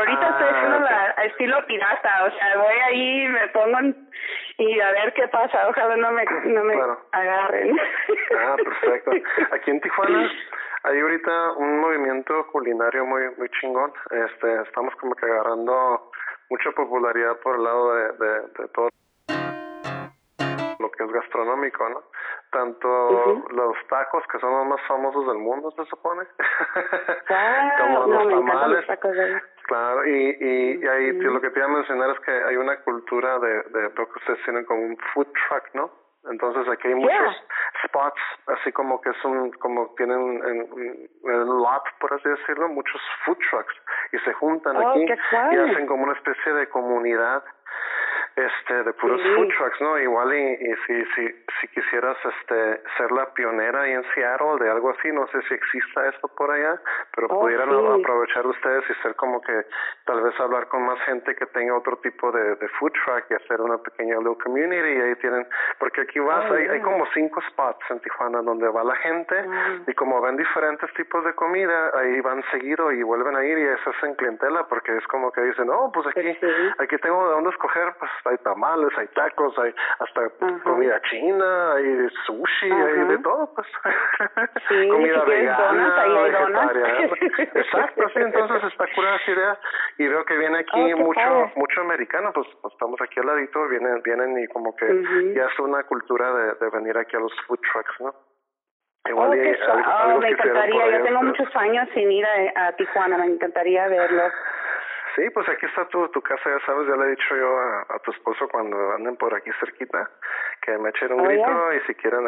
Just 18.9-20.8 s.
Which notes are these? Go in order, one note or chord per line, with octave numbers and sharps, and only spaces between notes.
F#2 C#3 F3 D#4 F4
F#2 C#3 F3
F#2 C#3 F3 D#4 F4
D4 E4